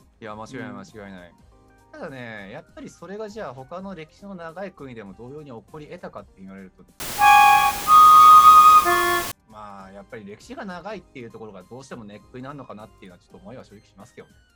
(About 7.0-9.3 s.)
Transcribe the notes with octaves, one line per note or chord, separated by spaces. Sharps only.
G5 G#5 C#6 D6
C#6 D#6
F4 C#6